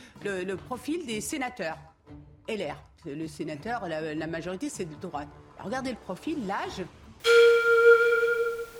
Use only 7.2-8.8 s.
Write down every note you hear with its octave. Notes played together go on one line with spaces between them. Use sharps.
A#4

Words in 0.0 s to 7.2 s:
le, le profil des sénateurs. LR. Le sénateur, la, majorité, c'est de droite. Regardez le profil, l'âge.